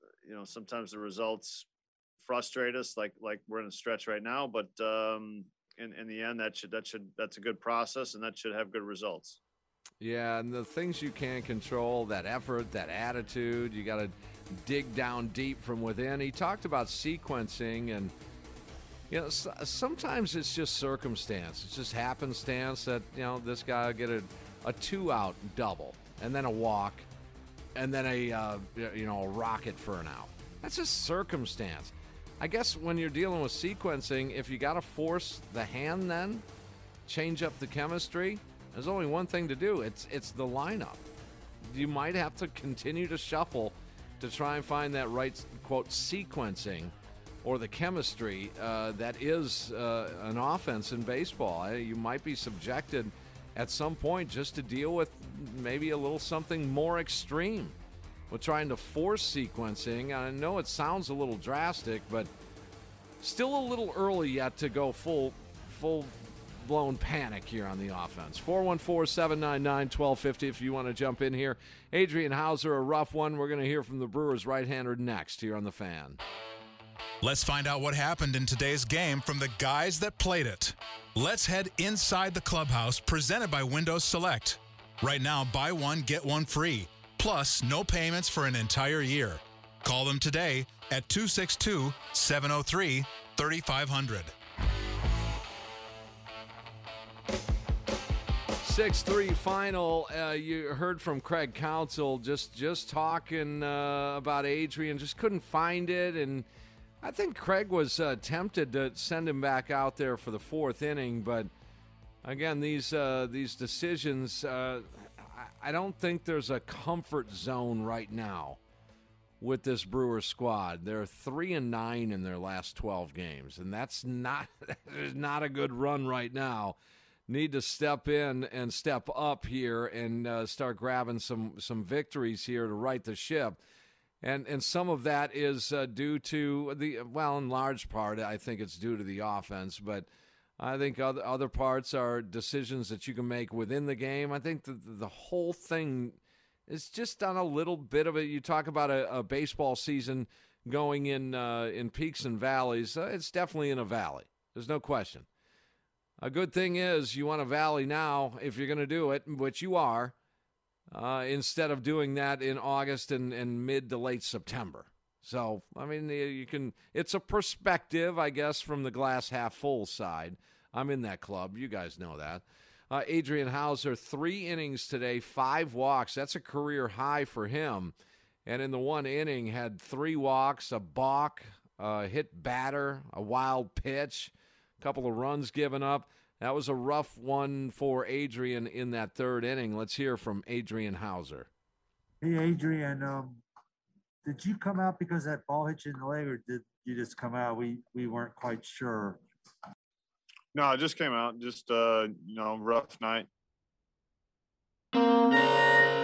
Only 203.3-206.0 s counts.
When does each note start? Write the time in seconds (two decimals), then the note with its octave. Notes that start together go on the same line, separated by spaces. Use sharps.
204.95 A#3 C4
205.32 C#3 A#4 C5 A#5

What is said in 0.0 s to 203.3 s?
you know sometimes the results frustrate us like like we're in a stretch right now but um in in the end that should that should that's a good process and that should have good results yeah and the things you can control that effort that attitude you got to dig down deep from within he talked about sequencing and you know, sometimes it's just circumstance. It's just happenstance that, you know, this guy will get a, a two out double and then a walk and then a, uh, you know, a rocket for an out. That's just circumstance. I guess when you're dealing with sequencing, if you got to force the hand then, change up the chemistry, there's only one thing to do. It's it's the lineup. You might have to continue to shuffle to try and find that right quote sequencing or the chemistry uh, that is uh, an offense in baseball. You might be subjected at some point just to deal with maybe a little something more extreme with trying to force sequencing. I know it sounds a little drastic, but still a little early yet to go full full blown panic here on the offense. 414 799 1250 if you want to jump in here. Adrian Houser, a rough one. We're going to hear from the Brewers right hander next here on the fan. Let's find out what happened in today's game from the guys that played it. Let's head inside the clubhouse presented by Windows Select. Right now, buy one, get one free, plus no payments for an entire year. Call them today at 262 703 3500. Six three final. Uh, you heard from Craig Counsell just just talking uh, about Adrian. Just couldn't find it, and I think Craig was uh, tempted to send him back out there for the fourth inning. But again, these uh, these decisions, uh, I, I don't think there's a comfort zone right now with this Brewers squad. They're three and nine in their last twelve games, and that's not not a good run right now need to step in and step up here and uh, start grabbing some some victories here to right the ship. And and some of that is uh, due to the well, in large part, I think it's due to the offense, but. I think other other parts are decisions that you can make within the game. I think the the whole thing is just on a little bit of it. You talk about a, a baseball season going in uh, in peaks and valleys. Uh, it's definitely in a valley. There's no question. A good thing is you want a valley now if you're going to do it, which you are, uh, instead of doing that in August and, and mid to late September. So, I mean, you can, it's a perspective, I guess, from the glass half full side. I'm in that club. You guys know that. Uh, Adrian Houser, three innings today, five walks. That's a career high for him. And in the one inning, had three walks, a balk, a hit batter, a wild pitch couple of runs given up. That was a rough one for Adrian in that third inning. Let's hear from Adrian Houser. Hey, Adrian, um, did you come out because that ball hit you in the leg, or did you just come out? We we weren't quite sure. No, I just came out. Just uh, you know, rough night.